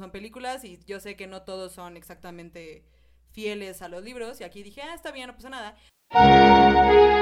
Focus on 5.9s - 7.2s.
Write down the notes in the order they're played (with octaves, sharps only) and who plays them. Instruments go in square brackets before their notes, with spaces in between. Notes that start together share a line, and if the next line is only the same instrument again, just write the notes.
[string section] C#2 A#4 [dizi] F#5
[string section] G#4